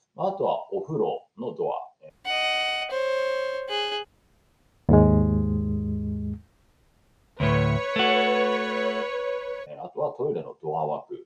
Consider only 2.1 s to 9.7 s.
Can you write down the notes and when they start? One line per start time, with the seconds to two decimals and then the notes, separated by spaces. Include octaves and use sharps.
2.26 D#5 F#5
2.91 C5 C#5
3.69 G#4 F#6
4.89 D#2 G#2 G#3
7.40 D2 A2 B4 C#5
7.96 A3 F#4